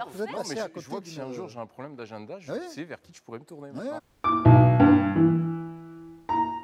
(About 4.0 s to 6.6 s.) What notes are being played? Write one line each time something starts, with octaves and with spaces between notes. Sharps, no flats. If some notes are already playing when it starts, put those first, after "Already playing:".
D6
B1
G2
E3
A#5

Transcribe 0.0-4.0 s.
vous êtes Non, passé mais à je, côté je vois que si un jour j'ai un problème d'agenda, je Oui. sais vers qui je pourrais me tourner Oui, maintenant.